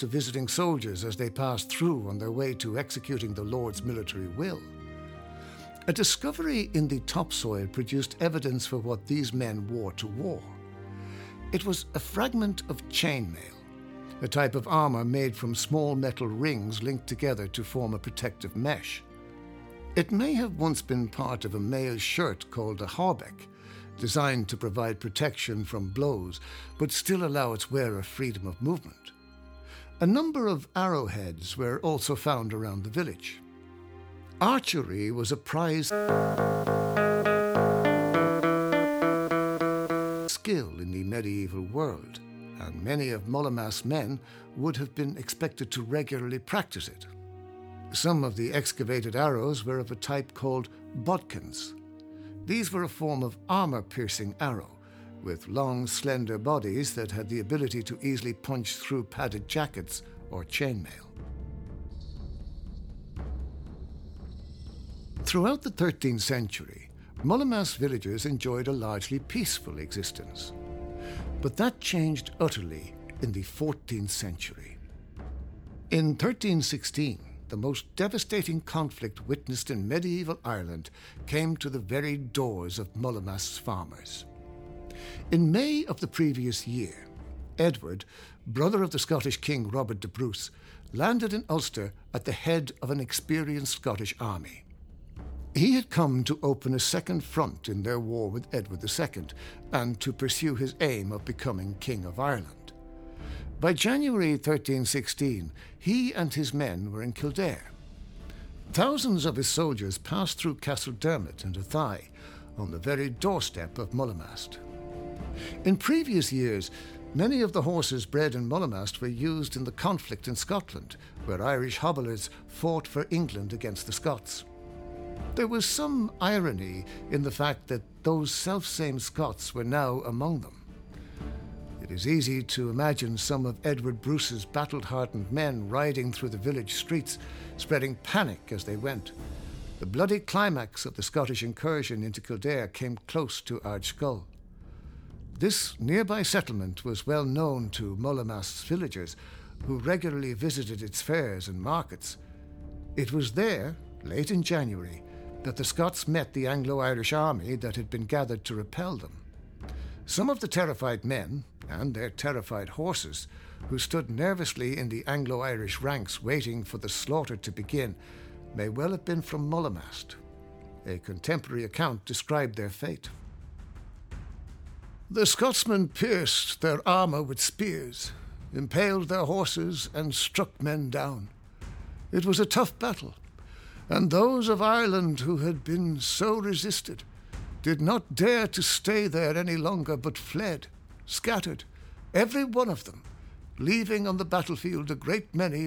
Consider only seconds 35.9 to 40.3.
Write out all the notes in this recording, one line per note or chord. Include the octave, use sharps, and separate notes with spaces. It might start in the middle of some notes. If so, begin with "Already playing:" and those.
Already playing: G#3
G#1
G#1
G#1
G#3
G#3
G#1
D4
E3
E3
D4
E3
E3
E3
E3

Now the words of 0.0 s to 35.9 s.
to visiting soldiers as they passed through on their way to executing the Lord's military will. A discovery in the topsoil produced evidence for what these men wore to war. It was a fragment of chainmail, a type of armor made from small metal rings linked together to form a protective mesh. It may have once been part of a mail shirt called a hauberk, designed to provide protection from blows, but still allow its wearer freedom of movement. A number of arrowheads were also found around the village. Archery was a prized